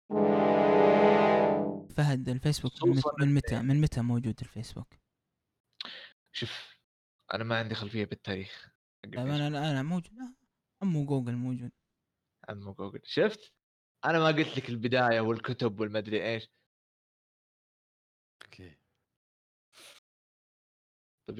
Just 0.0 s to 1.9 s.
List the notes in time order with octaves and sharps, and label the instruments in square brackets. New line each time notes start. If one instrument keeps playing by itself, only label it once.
[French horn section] G2 D3 E3 G3 G#3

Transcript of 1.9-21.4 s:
فهد الفيسبوك من متى من متى موجود الفيسبوك؟ شوف أنا ما عندي خلفية بالتاريخ طيب الفيسبوك. أنا أنا موجود. امو جوجل موجود. عمو جوجل. شفت؟ أنا ما قلت لك البداية والكتب والمدري إيش. أوكي. طيب